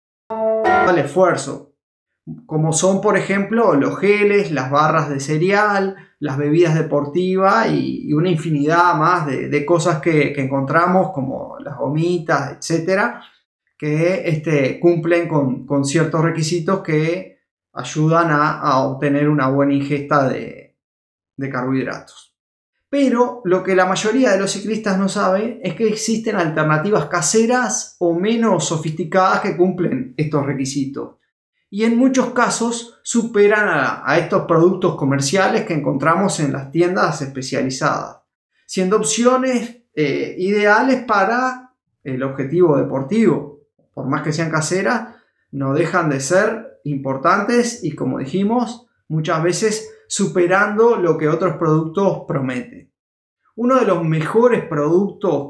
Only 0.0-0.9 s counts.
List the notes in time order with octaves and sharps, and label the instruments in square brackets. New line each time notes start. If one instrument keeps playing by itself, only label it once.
[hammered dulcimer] A3
[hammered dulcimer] G3 [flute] F4 [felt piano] A4 F#5 A#6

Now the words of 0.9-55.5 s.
al esfuerzo, como son por ejemplo los geles, las barras de cereal, las bebidas deportivas y, una infinidad más de, cosas que, encontramos como las gomitas, etcétera, que este, cumplen con, ciertos requisitos que ayudan a obtener una buena ingesta de carbohidratos. Pero lo que la mayoría de los ciclistas no sabe es que existen alternativas caseras o menos sofisticadas que cumplen estos requisitos. Y en muchos casos superan a, estos productos comerciales que encontramos en las tiendas especializadas, siendo opciones eh, ideales para el objetivo deportivo. Por más que sean caseras, no dejan de ser importantes y como dijimos, muchas veces superando lo que otros productos prometen. Uno de los mejores productos